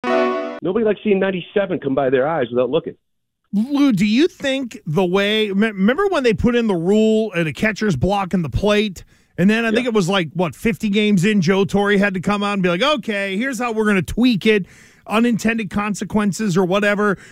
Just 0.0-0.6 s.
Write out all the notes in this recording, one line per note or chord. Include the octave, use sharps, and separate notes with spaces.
B3 D4 F#4 E5